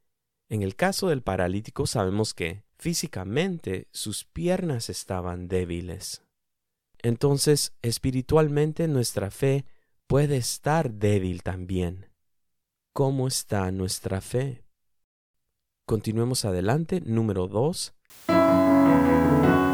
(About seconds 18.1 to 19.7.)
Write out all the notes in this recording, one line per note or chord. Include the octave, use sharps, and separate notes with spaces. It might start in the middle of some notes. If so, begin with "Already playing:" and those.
F#2 E4
F#2
C#3
E2
E2
D3
F#2 F#4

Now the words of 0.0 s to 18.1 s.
En el caso del paralítico sabemos que físicamente sus piernas estaban débiles. Entonces, espiritualmente nuestra fe puede estar débil también. ¿Cómo está nuestra fe? Continuemos adelante. Número 2.